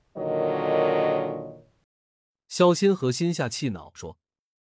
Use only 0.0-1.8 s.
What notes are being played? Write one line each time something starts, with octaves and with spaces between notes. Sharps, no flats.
A#2 D3 D#3 F#3 C#5 D#5